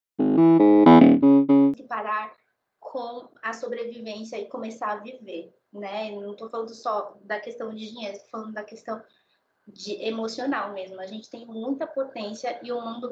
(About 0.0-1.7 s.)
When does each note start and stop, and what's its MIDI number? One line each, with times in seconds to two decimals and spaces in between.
0.19 0.34 32
0.37 0.57 52
0.59 0.82 44
0.86 0.99 40
1.00 1.14 27
1.22 1.39 49
1.49 1.67 49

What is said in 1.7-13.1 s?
que parar com a sobrevivência e começar a viver, né? Não estou falando só da questão de dinheiro, estou falando da questão de emocional mesmo. A gente tem muita potência e o mundo